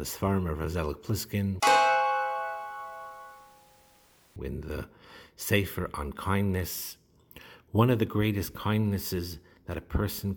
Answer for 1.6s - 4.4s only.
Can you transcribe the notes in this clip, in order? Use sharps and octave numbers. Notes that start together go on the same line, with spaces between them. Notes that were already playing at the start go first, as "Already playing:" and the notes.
G#4 C5 E5 C#6 F#6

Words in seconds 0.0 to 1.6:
Sfarim of Razelik Pliskin